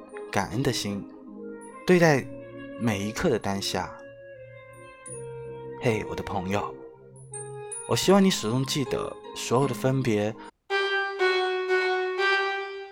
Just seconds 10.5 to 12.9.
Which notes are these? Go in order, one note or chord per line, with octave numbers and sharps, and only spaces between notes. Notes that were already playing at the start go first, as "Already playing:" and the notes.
G4
F#4
F#4
G4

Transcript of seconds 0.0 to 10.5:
感恩的心，对待每一刻的当下。嘿，我的朋友。我希望你始终记得，所有的分别